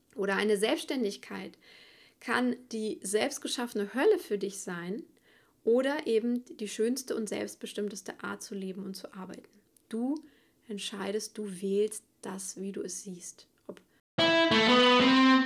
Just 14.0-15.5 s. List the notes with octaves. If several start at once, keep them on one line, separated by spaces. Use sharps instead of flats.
E4
A3
B3
C4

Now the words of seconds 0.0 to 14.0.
Oder eine Selbstständigkeit kann die selbstgeschaffene Hölle für dich sein oder eben die schönste und selbstbestimmteste Art zu leben und zu arbeiten. Du entscheidest, du wählst das, wie du es siehst, ob